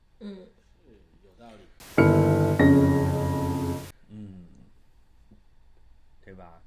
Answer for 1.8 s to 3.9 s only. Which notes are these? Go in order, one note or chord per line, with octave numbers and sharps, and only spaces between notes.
G1 D#2 E4 F6 C#7
F#1 F2 C#3 C#4 A#6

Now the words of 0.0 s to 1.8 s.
嗯是有道理。